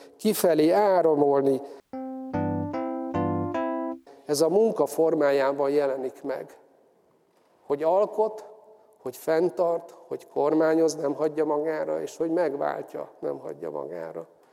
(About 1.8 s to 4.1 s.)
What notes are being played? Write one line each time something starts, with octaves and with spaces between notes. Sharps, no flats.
C4
G2 E3 B3 D4
C4 E4
G2 E3 B3 D4 F4
C4 E4